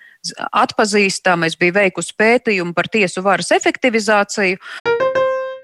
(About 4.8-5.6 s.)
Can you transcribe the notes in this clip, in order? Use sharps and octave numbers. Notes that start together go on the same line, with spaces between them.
A#4
C5
C5